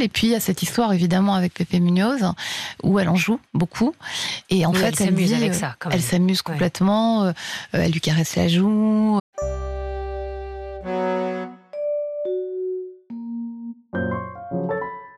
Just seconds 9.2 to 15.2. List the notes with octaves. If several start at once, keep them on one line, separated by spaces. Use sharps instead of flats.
C2 G4 D5
F#3 B3
D5
F#4
A#3
F#2 A#2 C5 G6
C6 C#6
F5
C#3 F3 F#3
A4 C#5 A6
B5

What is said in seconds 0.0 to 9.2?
Et puis il y a cette histoire évidemment avec Pépé Munoz où elle en joue beaucoup. Et en Oui, fait, elle s'amuse avec euh, ça, quand Elle s'amuse complètement. euh, euh, elle lui caresse la joue.